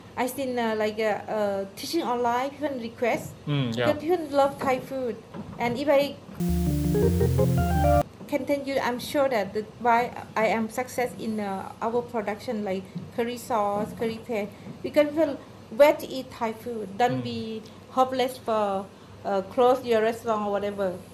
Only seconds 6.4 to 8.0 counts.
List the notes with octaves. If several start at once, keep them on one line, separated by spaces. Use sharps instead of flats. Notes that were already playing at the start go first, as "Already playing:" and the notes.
Already playing: F3
D2
D3
F3
G#4
F2 G4 A#4
C3 G4 A#4
F3 G#4 C5
D#2 F5
D3 G5
D5 F5